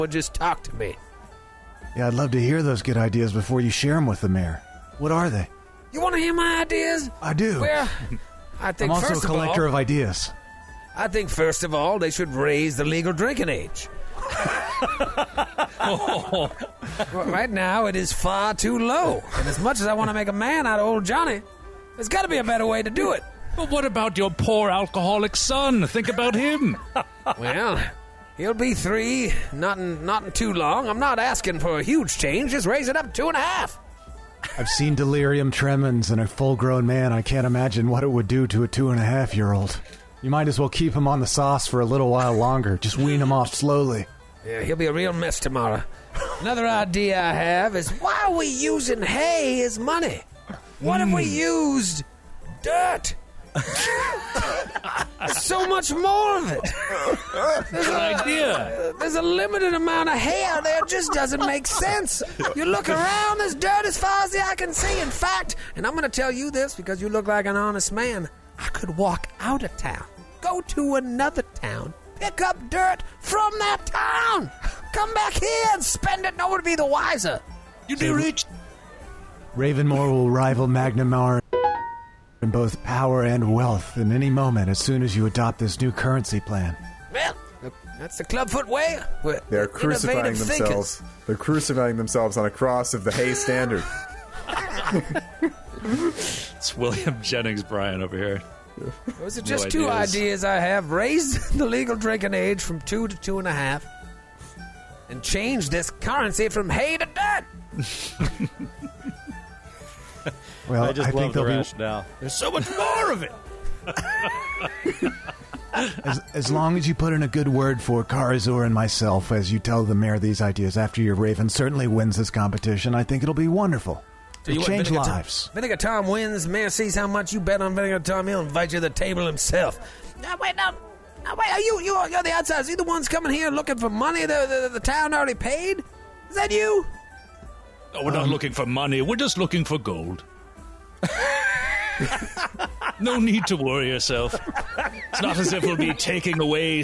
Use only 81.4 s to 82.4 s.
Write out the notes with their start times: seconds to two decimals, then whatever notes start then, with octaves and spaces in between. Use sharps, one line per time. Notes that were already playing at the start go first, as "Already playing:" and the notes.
81.53 B4
81.64 G#5
81.75 A#5